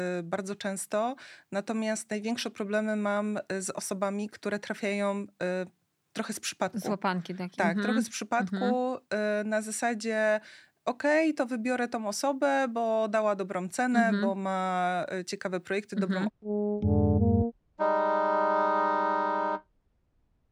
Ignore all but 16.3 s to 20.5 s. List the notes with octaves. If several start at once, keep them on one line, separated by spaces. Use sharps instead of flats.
G#3
F2 G#2 D3 G#3
A#3
G3 G#3 D#4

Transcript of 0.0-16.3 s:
bardzo często. Natomiast największe problemy mam z osobami, które trafiają trochę z przypadku. Z łapanki takie. Tak, mhm. trochę z przypadku mhm. na zasadzie okej, okay, to wybiorę tą osobę, bo dała dobrą cenę, mhm. bo ma e, ciekawe projekty, dobrą mhm.